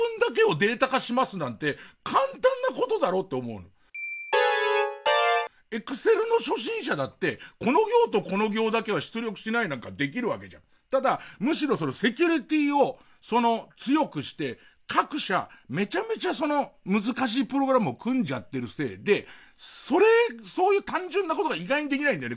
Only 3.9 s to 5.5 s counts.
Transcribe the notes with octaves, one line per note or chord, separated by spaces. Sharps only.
D7
G#4 A4 B4 C#5 G#5 A5
A#4 C5 D5 F5 A5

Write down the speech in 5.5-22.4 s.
エクセルの初心者だって、この行とこの行だけは出力しないなんかできるわけじゃん。ただ、むしろそのセキュリティを、その強くして、各社、めちゃめちゃその難しいプログラムを組んじゃってるせいで、それ、そういう単純なことが意外にできないんだよね。